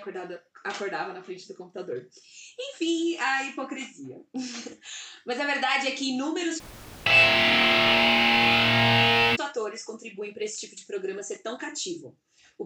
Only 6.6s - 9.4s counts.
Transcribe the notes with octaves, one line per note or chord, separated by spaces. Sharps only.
A#2 E5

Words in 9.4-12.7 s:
fatores contribuem para esse tipo de programa ser tão cativo. O